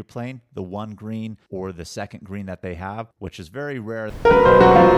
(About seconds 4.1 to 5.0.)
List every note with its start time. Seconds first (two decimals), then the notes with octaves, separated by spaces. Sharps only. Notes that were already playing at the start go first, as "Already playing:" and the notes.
4.25 A#4
4.30 F#3 B4
4.45 B2 C5
4.60 F#3 F#4
4.75 F#3 F4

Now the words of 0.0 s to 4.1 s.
playing, the one green or the second green that they have, which is very rare